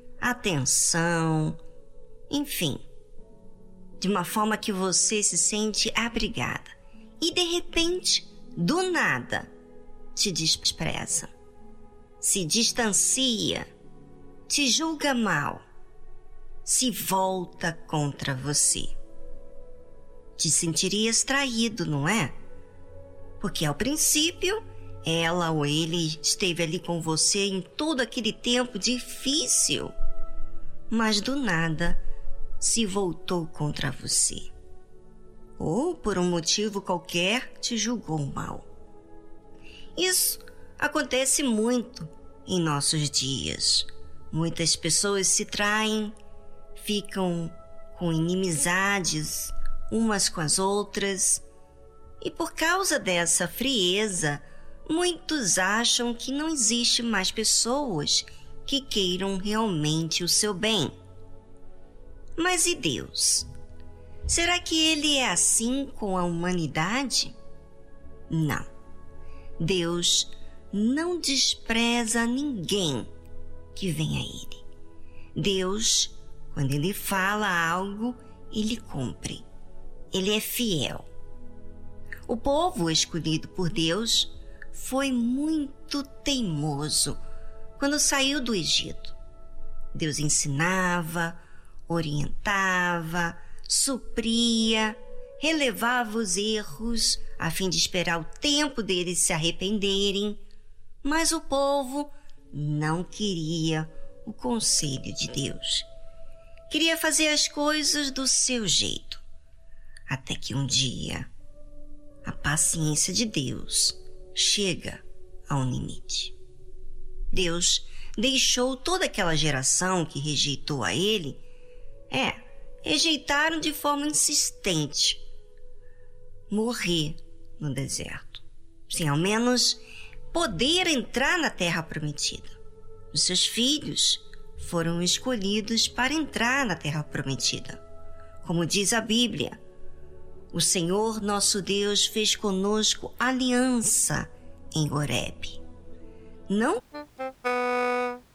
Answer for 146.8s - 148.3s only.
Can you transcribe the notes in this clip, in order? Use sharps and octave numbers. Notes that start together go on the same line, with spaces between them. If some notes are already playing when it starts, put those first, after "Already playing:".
D4
C4
B3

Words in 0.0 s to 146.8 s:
atenção, enfim, de uma forma que você se sente abrigada e de repente, do nada, te despreza, se distancia, te julga mal, se volta contra você. Te sentirias traído, não é? Porque ao princípio, ela ou ele esteve ali com você em todo aquele tempo difícil, mas do nada se voltou contra você. Ou por um motivo qualquer te julgou mal. Isso acontece muito em nossos dias. Muitas pessoas se traem, ficam com inimizades umas com as outras, e por causa dessa frieza, muitos acham que não existe mais pessoas que queiram realmente o seu bem. Mas e Deus? Será que ele é assim com a humanidade? Não. Deus não despreza ninguém que vem a ele. Deus, quando ele fala algo, ele cumpre. Ele é fiel. O povo escolhido por Deus foi muito teimoso quando saiu do Egito. Deus ensinava, orientava, supria, relevava os erros a fim de esperar o tempo deles se arrependerem, mas o povo não queria o conselho de Deus. Queria fazer as coisas do seu jeito. Até que um dia a paciência de Deus chega a um limite. Deus deixou toda aquela geração que rejeitou a ele, é, rejeitaram de forma insistente, morrer no deserto, sem ao menos poder entrar na terra prometida. Os seus filhos foram escolhidos para entrar na terra prometida. Como diz a Bíblia, o Senhor nosso Deus fez conosco aliança em Horebe. Não